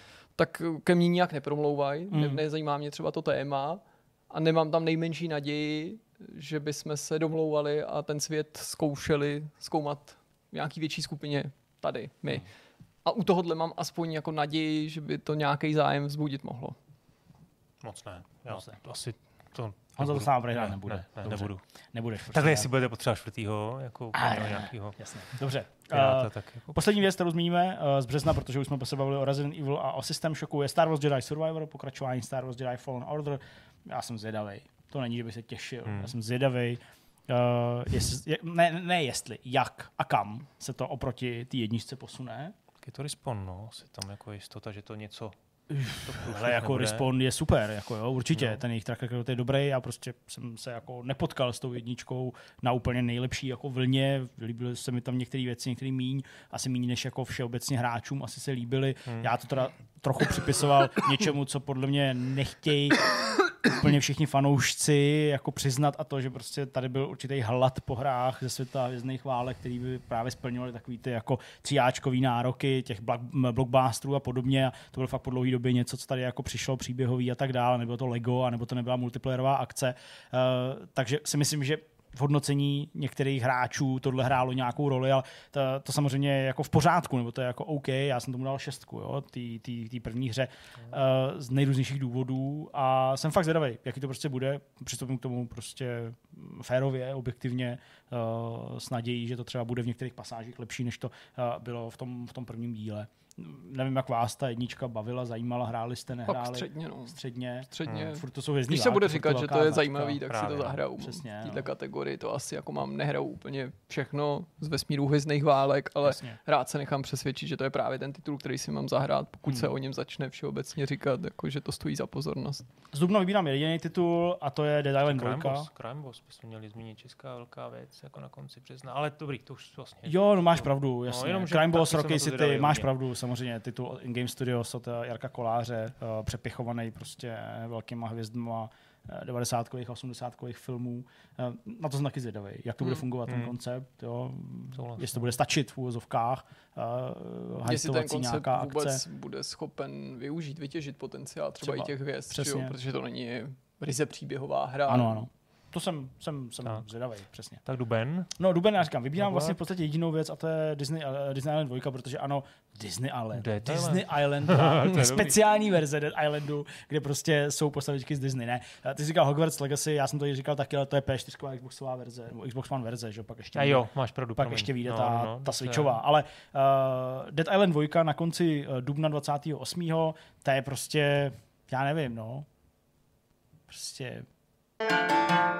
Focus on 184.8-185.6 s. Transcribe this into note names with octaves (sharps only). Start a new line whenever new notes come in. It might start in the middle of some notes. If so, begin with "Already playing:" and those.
Already playing: A3
F3 D4
A2 D4
F3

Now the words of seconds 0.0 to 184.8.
tak ke mně nijak nepromlouvají. Mm. Ne, nezajímá mě třeba to téma a nemám tam nejmenší naději, že bychom se domlouvali a ten svět zkoušeli zkoumat v nějaký větší skupině tady, my. A u tohohle mám aspoň jako naději, že by to nějaký zájem vzbudit mohlo. Moc ne. Já Moc ne. asi To On to nebudu. sám Ne, nebude. Ne, ne, Dobře. nebudu. Nebudeš. prostě Takhle, hrát. jestli budete potřebovat čtvrtýho, jako A, ne, ne, nějakýho Jasně. Dobře. Uh, tak jako Poslední věc, kterou zmíníme uh, z března, protože už jsme se bavili o Resident Evil a o System Shocku, je Star Wars Jedi Survivor, pokračování Star Wars Jedi Fallen Order. Já jsem zvědavý. To není, že by se těšil. Hmm. Já jsem zvědavý. Uh, jestli, je, ne, ne jestli, jak a kam se to oproti té jedničce posune. tak je to respawn, no. Si tam jako jistota, že to něco Ale jako nebude. Respawn je super, jako jo, určitě, No. ten jejich track record je dobrý, já prostě jsem se jako nepotkal s tou jedničkou na úplně nejlepší jako vlně, líbily se mi tam některé věci, některé míň, asi míň než jako všeobecně hráčům, asi se líbily, Hmm. já to teda trochu připisoval něčemu, co podle mě nechtějí úplně všichni fanoušci jako přiznat a to, že prostě tady byl určitý hlad po hrách ze světa hvězdných válek, který by právě splňovaly takový ty jako tříáčkový nároky těch blockbusterů a podobně. A to bylo fakt po dlouhé době něco, co tady jako přišlo příběhový a tak dále. Nebylo to Lego, a nebo to nebyla multiplayerová akce. Uh, takže si myslím, že v hodnocení některých hráčů tohle hrálo nějakou roli, ale to, to samozřejmě je jako v pořádku, nebo to je jako OK, já jsem tomu dal šestku, jo, té první hře uh, z nejrůznějších důvodů a jsem fakt zvědavý, jaký to prostě bude, přistoupím k tomu prostě férově, objektivně, uh, s nadějí, že to třeba bude v některých pasážích lepší, než to uh, bylo v tom, v tom prvním díle. Nevím, jak vás ta jednička bavila, zajímala, hráli jste, Pak nehráli středně, no. středně. Středně. Hmm. Furt to jsou Když se bude říkat, že to je zajímavý, tak si Právě, to no. zahraju. Přesně, v no. této kategorii to asi jako mám, nehraju úplně všechno z vesmíru hvězdných válek, ale Jasně. rád se nechám přesvědčit, že to je právě ten titul, který si mám zahrát, pokud Hmm. se o něm začne všeobecně říkat, jako, že to stojí za pozornost. Z Dubna vybírám jediný titul a to je Dead Island Crime 2. Boss, Crime Boss bychom měli zmínit česká velká věc, jako na konci března. Ale dobrý, to už vlastně. Jo, no máš pravdu, jasně. jenom, No, že Crime Boss, Rocky City, máš pravdu, samozřejmě, titul In-Game Studios od eh, Jarka Koláře, uh, přepichovaný prostě velkýma hvězdma eh, 90 a 80 filmů. Eh, Na to jsem taky zvědavý, jak to bude Hmm. fungovat ten Hmm. koncept, jo. Jestli to bude stačit v úvozovkách, uh, Jestli ten koncept nějaká vůbec akce. bude schopen využít, vytěžit potenciál třeba, Třeba, i těch hvězd, jo? protože to není ryze příběhová hra. Ano, ano. To jsem, jsem, jsem Tak. zvědavý, přesně. Tak Duben. No, Duben, já říkám, vybírám Tohle? vlastně v podstatě jedinou věc a to je Disney, uh, Disney Island 2, protože ano, Disney Island. Dead Disney Island, To je dobrý. speciální verze Dead Islandu, kde prostě jsou postavičky z Disney, ne? Ty jsi říkal Hogwarts Legacy, já jsem to říkal taky, ale to je P4 Xboxová verze, nebo Xbox One verze, že jo, pak ještě A jo, máš pravdu. pak promiň. ještě vyjde No, ta, no, ta to je- Switchová. Ale uh, Dead Island 2 na konci uh, dubna 28. ta je prostě, já nevím, no. Prostě,